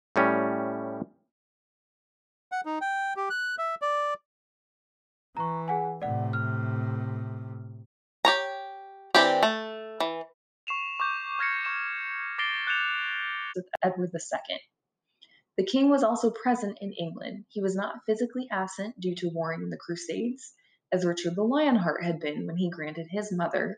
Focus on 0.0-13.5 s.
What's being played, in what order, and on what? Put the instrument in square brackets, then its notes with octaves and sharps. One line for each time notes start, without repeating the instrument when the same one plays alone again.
[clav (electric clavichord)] A2 G3 C#4
[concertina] F#5
D#4
G5
G4
F#6
E5
D5
[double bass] E3 [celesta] A#5 C#6
[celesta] G#4 F#5 G#5
[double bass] A2 C3 [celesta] D5 F#5
[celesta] F6
[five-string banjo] G4 C#5 A#5
E3 C4 D4 G4
A3
E3
[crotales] C#6 C7 E7 F7
C#6 D6 G6
D6 F6 G#6 A#6 C7 C#7
C#6 E7
D6 A6 A#6 C7 D7 G7
F#6 G6 A6 C#7 E7 F7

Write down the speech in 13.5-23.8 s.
with Edward II. The king was also present in England. He was not physically absent due to warring in the Crusades, as Richard the Lionheart had been when he granted his mother,